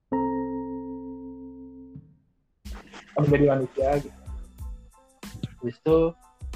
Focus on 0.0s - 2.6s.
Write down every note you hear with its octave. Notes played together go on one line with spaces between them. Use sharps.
C2 C4 A4 A#5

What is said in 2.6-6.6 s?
menjadi manusia gitu. Habis itu